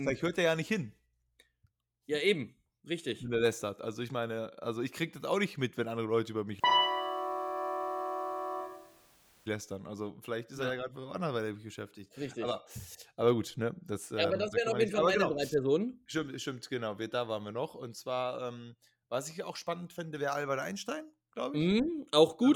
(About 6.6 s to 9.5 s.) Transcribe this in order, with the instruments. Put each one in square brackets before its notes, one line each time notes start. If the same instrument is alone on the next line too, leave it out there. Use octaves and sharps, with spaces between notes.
[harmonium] E4 F#4 D5 [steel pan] B5